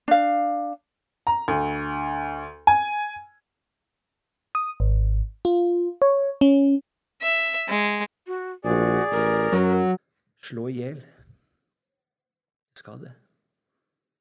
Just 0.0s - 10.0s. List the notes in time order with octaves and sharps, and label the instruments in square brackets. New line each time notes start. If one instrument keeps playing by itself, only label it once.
[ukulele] D4 F5
[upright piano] A#5
D2
G#5
[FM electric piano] D#6
G#1
F4
C#5
C#4
[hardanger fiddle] E5
G#3
[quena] F#4
[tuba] A#1 [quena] F#4 [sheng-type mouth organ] G#4 D5
[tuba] A1 [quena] A#4
[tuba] F#2 [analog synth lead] F#3